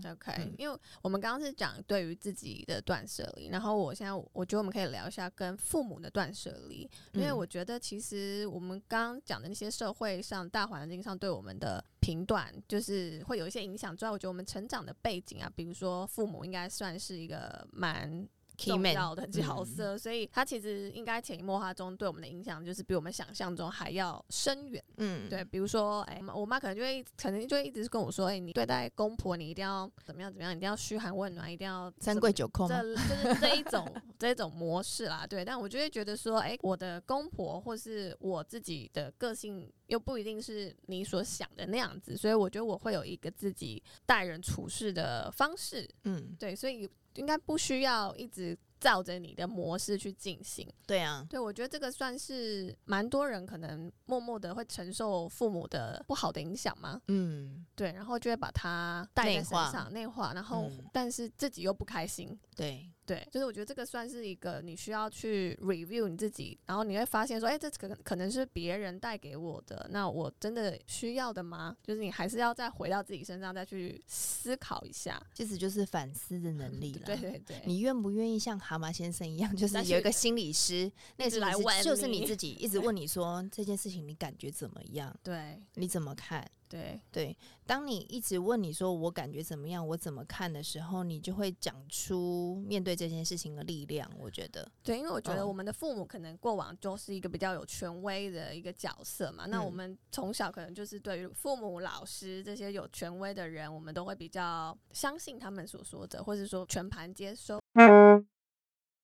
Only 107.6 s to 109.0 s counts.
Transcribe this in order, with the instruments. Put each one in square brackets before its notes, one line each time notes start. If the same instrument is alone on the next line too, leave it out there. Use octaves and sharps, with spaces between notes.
[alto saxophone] A#3
G#3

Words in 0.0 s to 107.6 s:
OK，嗯，因为我们刚刚是讲对于自己的断舍离，然后我现在我觉得我们可以聊一下跟父母的断舍离，因为我觉得其实我们刚刚讲的那些社会上大环境上。对我们的评断就是会有一些影响，主要我觉得我们成长的背景啊，比如说父母应该算是一个蛮重要的角色，所以他其实应该潜移默化中对我们的影响，就是比我们想象中还要深远。嗯，对，比如说，哎，我妈可能就会，可能就会一直跟我说，哎，你对待公婆，你一定要怎么样怎么样，一定要嘘寒问暖，一定要三跪九叩，这就是这一种这一种模式啦。对，但我就会觉得说，哎，我的公婆或是我自己的个性。又不一定是你所想的那样子，所以我觉得我会有一个自己待人处事的方式，嗯，对，所以应该不需要一直照着你的模式去进行。对啊，对，我觉得这个算是蛮多人可能默默的会承受父母的不好的影响嘛，嗯，对，然后就会把它带在身上内化，然后但是自己又不开心，对。对，就是我觉得这个算是一个你需要去 review 你自己，然后你会发现说，哎，这可可能是别人带给我的，那我真的需要的吗？就是你还是要再回到自己身上，再去思考一下，其实就是反思的能力了。对对对，你愿不愿意像蛤蟆先生一样，就是有一个心理师，那是来问，就是你自己一直问你说 这件事情你感觉怎么样？对，你怎么看？对对，当你一直问你说我感觉怎么样，我怎么看的时候，你就会讲出面对这件事情的力量。我觉得，对，因为我觉得我们的父母可能过往就是一个比较有权威的一个角色嘛。嗯、那我们从小可能就是对于父母、老师这些有权威的人，我们都会比较相信他们所说的，或者说全盘接收。